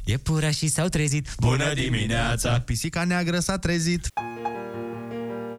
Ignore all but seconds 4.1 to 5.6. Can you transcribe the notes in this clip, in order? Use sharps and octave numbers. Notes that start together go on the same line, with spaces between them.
A#2 G#5
A#3
G#5
G3
A#2
A#2
A#3
G3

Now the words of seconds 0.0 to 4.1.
Iepurașii s-au trezit. Bună dimineața! Pisica neagră s-a trezit.